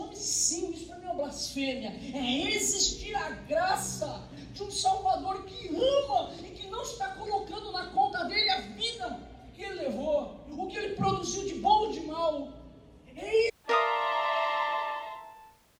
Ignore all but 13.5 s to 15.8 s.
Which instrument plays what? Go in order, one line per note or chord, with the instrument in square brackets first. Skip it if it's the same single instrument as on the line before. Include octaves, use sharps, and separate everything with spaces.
[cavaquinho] A#4 F5 D#6 [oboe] D5 [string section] E5 A#5 C6 [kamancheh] A5